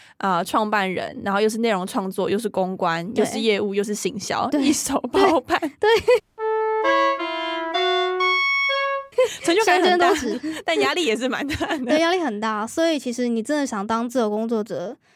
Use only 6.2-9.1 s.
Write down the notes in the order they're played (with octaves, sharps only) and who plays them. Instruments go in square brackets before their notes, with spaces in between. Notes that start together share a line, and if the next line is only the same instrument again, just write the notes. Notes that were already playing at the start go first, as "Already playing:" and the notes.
[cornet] A4
[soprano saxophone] E4 [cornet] C#5
[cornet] E4 [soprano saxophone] F4
[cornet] F#4 [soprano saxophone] F5
[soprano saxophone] C#6
[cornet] C#5